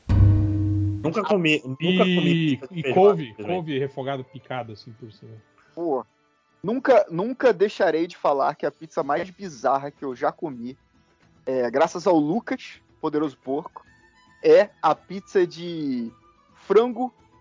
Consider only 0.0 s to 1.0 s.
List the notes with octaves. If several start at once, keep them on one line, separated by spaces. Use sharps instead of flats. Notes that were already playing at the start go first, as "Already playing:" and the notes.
G2 D#4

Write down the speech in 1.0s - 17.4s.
nunca comi. Nunca comi E, pizza de e couve, couve refogado picado, assim, por cima. Pô, nunca, nunca deixarei de falar que a pizza mais bizarra que eu já comi, é, graças ao Lucas, Poderoso Porco, é a pizza de frango